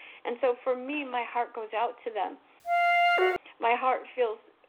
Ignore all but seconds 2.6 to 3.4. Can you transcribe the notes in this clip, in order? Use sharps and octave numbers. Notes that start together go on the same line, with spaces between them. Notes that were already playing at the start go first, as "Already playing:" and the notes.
F5
F#4